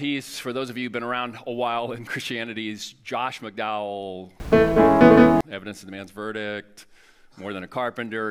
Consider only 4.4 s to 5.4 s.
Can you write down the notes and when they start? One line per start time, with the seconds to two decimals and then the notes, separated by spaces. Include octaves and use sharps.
4.52 E3 A3
4.76 G#3 A3 C#4 E4 G#4
5.01 E3 B3
5.10 A3
5.17 B3
5.25 G#4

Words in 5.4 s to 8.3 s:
Evidence That Demands a Verdict, More Than a Carpenter.